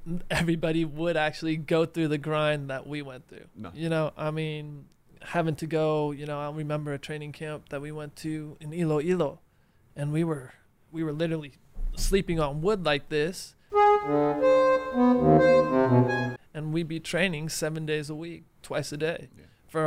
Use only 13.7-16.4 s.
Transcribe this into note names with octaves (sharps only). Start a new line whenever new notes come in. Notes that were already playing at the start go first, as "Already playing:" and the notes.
G#4
D3
C5
B3
D#2
C5
C3
B2
G#5